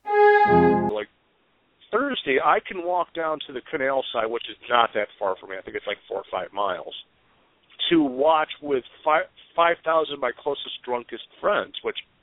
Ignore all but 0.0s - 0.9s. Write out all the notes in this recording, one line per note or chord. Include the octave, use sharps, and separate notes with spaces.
G#4
F2 C3 F3 G#3